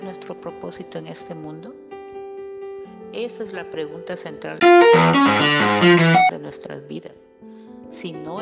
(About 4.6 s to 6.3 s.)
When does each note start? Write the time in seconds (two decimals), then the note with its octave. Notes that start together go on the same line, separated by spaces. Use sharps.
4.62 F4
4.82 A#4
4.93 E2
5.14 C#4
5.26 G#2
5.39 D3
5.60 G#2
5.82 F3
5.98 E3
6.15 F#5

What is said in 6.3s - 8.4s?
de nuestras vidas. Si no